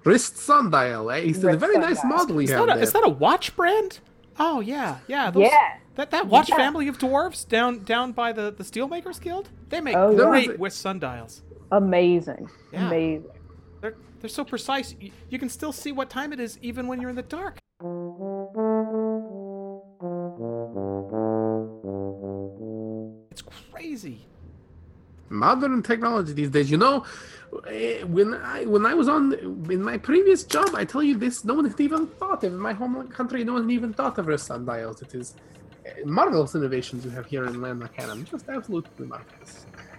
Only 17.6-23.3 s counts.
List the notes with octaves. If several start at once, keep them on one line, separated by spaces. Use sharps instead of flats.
F3
G3
A3
A3
G3
F3
A#2
G2
A2
G2
G2
A2